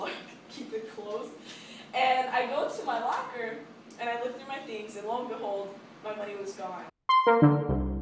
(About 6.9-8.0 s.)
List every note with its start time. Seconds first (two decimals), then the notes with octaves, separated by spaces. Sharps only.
7.09 C6
7.27 A#3
7.42 D3
7.69 C2